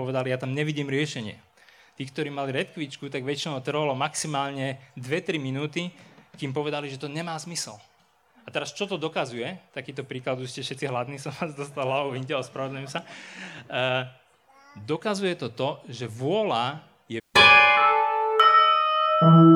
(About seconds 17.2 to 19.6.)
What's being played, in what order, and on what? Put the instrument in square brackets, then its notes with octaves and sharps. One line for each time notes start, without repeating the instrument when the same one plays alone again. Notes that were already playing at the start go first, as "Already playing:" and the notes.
[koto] B4 D5 G#5 [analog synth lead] C6
[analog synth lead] A4
[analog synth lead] D#5 [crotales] E6
[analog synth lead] E3